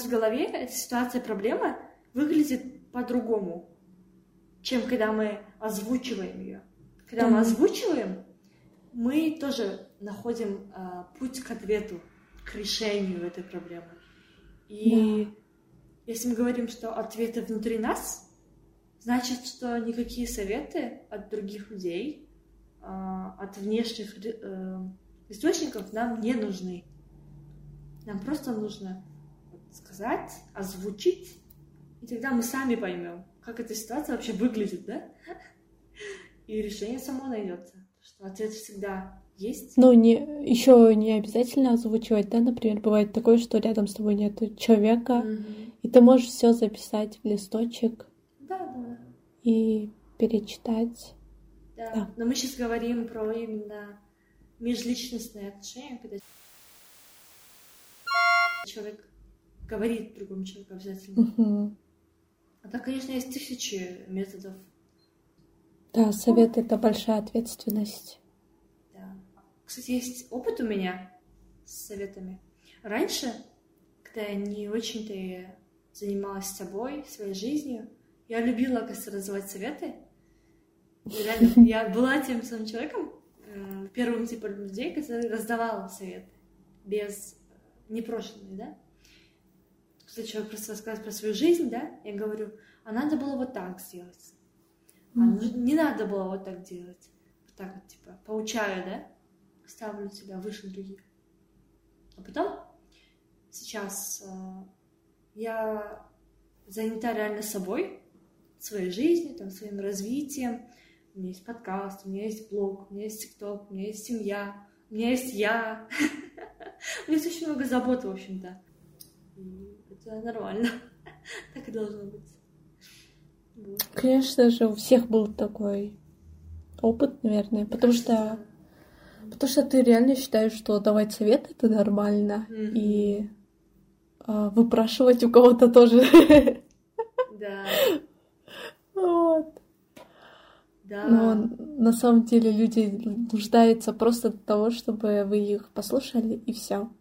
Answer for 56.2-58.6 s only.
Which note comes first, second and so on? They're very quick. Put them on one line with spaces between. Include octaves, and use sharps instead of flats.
F6 C#6 F5